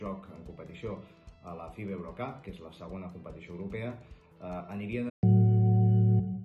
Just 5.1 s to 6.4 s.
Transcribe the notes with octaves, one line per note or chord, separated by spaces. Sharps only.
A2 F#3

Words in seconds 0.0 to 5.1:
joc en competició a la FIBA Eurocup, que és la segona competició europea, anirien